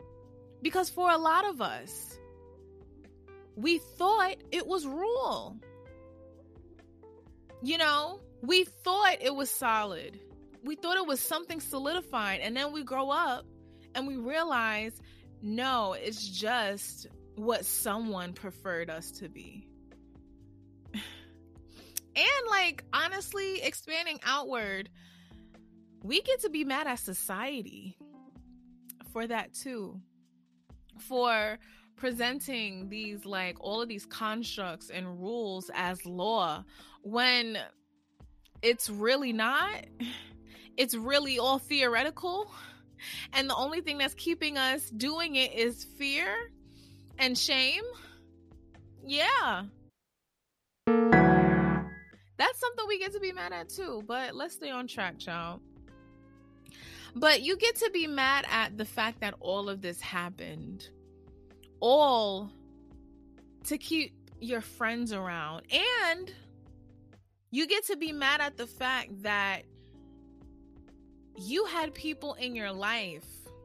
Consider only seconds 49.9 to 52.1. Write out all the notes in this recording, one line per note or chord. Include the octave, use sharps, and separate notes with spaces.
A#3 A4
D2 E3 F#3 F#5 G#6 B6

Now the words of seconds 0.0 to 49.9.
Because for a lot of us, we thought it was rule. You know, we thought it was solid. We thought it was something solidified. And then we grow up and we realize no, it's just what someone preferred us to be. and like, honestly, expanding outward, we get to be mad at society for that too. For presenting these like all of these constructs and rules as law when it's really not. It's really all theoretical. And the only thing that's keeping us doing it is fear and shame. Yeah,